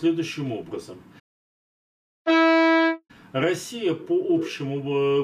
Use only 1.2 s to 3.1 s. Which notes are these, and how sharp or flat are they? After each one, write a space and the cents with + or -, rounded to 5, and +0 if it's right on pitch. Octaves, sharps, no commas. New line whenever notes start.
E4 -15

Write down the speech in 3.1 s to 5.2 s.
Россия по общим